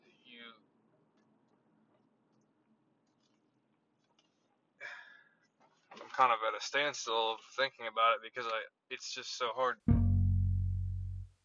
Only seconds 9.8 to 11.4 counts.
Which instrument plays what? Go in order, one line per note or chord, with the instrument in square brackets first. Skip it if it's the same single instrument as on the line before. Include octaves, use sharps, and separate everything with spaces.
[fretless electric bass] F#1 F#2 A#3